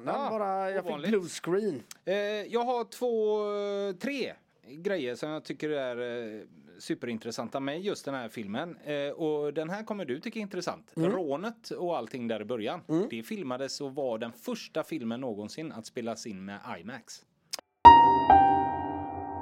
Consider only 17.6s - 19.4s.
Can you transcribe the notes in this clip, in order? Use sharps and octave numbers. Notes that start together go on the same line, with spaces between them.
A#5
G5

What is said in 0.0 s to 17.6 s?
Den Ja, bara, jag fick blue screen. Eh, jag har två, eh, tre grejer som jag tycker är superintressanta med just den här filmen. Eh, och den här kommer du tycka är intressant. Mm. Rånet och allting där i början. Det filmades och var den första filmen någonsin att spelas in med IMAX.